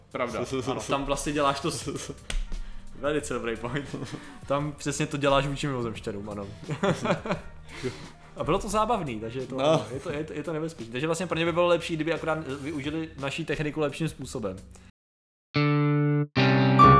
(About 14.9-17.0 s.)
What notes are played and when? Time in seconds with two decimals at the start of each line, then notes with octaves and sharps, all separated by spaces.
15.56 D3
16.37 C3 G3 C#4
16.79 C#2 C#6 D6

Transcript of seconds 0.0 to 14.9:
pravda. ano, tam vlastně děláš to Velice dobrý point. Tam přesně to děláš vůči mimozemšťanům, ano. A bylo to zábavný, takže je to, no. je to, je to, je to nebezpečné. Takže vlastně pro ně by bylo lepší, kdyby akorát využili naší techniku lepším způsobem.